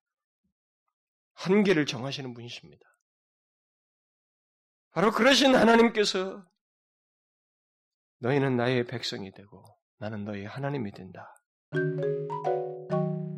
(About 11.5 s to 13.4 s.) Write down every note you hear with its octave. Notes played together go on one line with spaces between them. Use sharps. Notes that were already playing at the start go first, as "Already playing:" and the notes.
D3 D#3 C#4 F#4 D#5 G6
G#4 C#5
A#5 B5
F#4 B4 C#5 D5 F5 F#5
D#3 F#3 F#4 D#5 G5 C#6